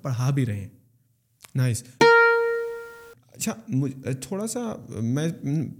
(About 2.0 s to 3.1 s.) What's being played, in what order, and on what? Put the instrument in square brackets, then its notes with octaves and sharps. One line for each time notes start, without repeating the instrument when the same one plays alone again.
[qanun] A#4